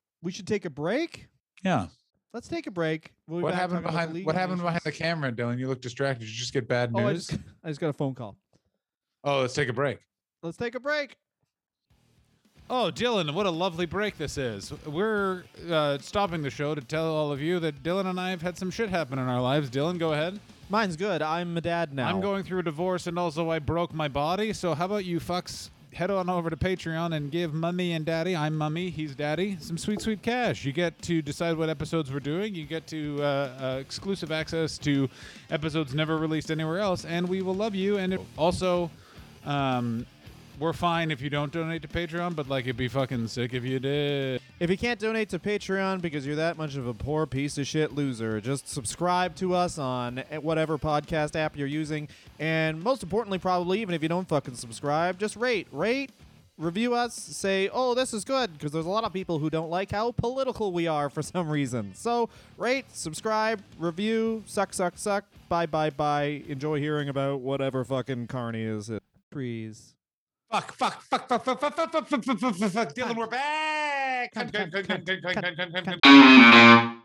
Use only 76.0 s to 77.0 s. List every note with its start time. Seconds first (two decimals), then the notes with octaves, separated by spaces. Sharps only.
76.05 C#3
76.20 C3
76.37 A#2
76.53 A#2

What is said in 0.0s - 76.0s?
we should take a break. Yeah. Let's take a break. We'll be What happened talking about the behind what happened behind the camera, Dylan? You look distracted. Did you just get bad Oh, I news? just I just got a phone call. oh, let's take a break. Let's take a break. Oh, Dylan, what a lovely break this is. We're uh, stopping the show to tell all of you that Dylan and I have had some shit happen in our lives. Dylan, go ahead. Mine's good. I'm a dad now. I'm going through a divorce and also I broke my body. So, how about you fucks head on over to Patreon and give Mummy and Daddy, I'm Mummy, he's Daddy, some sweet, sweet cash. You get to decide what episodes we're doing. You get to uh, uh, exclusive access to episodes never released anywhere else. And we will love you. And it- also, um, we're fine if you don't donate to Patreon, but like it'd be fucking sick if you did. If you can't donate to Patreon because you're that much of a poor piece of shit loser, just subscribe to us on eh, whatever podcast app you're using. And most importantly, probably, even if you don't fucking subscribe, just rate, rate, review us, say, oh, this is good, because there's a lot of people who don't like how political we are for some reason. So rate, subscribe, review, suck, suck, suck, bye, bye, bye. Enjoy hearing about whatever fucking Carney is. Trees. Fuck, fuck, fuck, fuck, fuck, fuck, fuck, fuck, fuck, fuck, fuck, fuck, fuck. Dylan, we're back. I'm